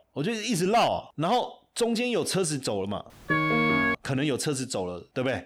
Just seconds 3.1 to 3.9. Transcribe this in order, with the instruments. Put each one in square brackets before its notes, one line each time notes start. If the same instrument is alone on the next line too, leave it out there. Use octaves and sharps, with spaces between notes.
[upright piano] D#3 [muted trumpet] C#5
[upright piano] A#3
F#2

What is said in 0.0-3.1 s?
我就一直绕，然后。中间有车子走了嘛？